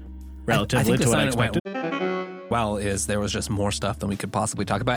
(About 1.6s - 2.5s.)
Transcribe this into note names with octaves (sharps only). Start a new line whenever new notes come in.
G3
C4
E3
C#4
F#3